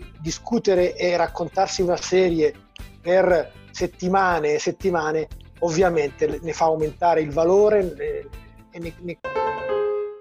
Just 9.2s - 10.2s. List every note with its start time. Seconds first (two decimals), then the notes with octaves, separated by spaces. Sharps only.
9.24 C5
9.36 A4
9.47 C5
9.58 C5
9.69 G#4